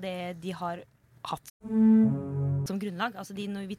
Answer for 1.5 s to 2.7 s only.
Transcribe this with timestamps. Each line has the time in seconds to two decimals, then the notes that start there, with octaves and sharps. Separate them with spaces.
1.65 A3
2.07 F#2 C#3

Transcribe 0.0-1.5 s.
det de har hatt